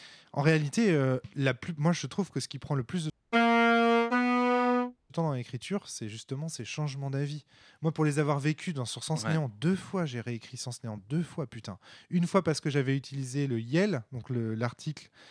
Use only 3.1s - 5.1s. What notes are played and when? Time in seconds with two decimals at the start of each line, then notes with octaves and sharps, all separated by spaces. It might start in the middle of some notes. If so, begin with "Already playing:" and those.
3.33 A#3
4.12 B3